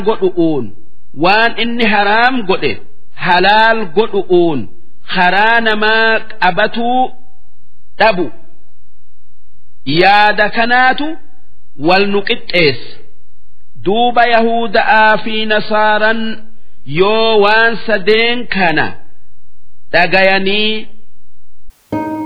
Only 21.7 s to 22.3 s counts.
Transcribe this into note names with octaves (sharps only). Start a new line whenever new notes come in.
D#4